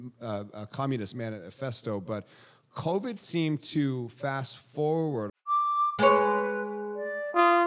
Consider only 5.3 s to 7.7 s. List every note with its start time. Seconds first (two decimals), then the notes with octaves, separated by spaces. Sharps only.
5.47 D6
5.99 G#3 B4 C#5
6.95 D5
7.35 F4 D#6